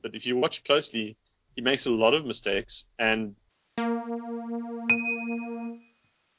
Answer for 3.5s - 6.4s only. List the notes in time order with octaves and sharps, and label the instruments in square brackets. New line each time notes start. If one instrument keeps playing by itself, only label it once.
[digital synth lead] A#3
[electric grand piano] D#7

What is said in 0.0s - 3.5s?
But if you watch closely, he makes a lot of mistakes and